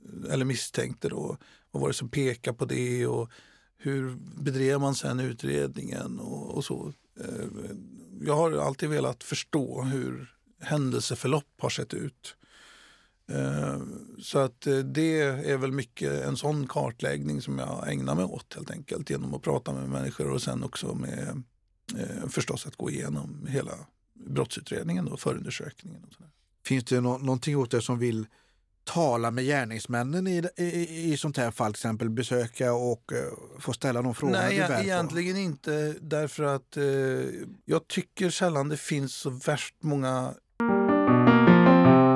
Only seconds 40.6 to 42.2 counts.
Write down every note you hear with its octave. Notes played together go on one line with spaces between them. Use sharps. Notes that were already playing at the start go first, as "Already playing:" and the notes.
Already playing: A#3
G3
D4
B2
A#3
F3
C4
C3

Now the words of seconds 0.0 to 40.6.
eller misstänkte då? Vad var det som pekade på det och hur bedrev man sen utredningen och, och så. Jag har alltid velat förstå hur händelseförlopp har sett ut. Eh, så att eh, det är väl mycket en sån kartläggning som jag ägnar mig åt helt enkelt genom att prata med människor och sen också med eh, förstås att gå igenom hela brottsutredningen och förundersökningen. Och sådär. Finns det no någonting hos dig som vill tala med gärningsmännen i, i, i sånt här fall, till exempel besöka och uh, få ställa de frågorna Nej, du bär egentligen på. inte därför att uh, jag tycker sällan det finns så värst många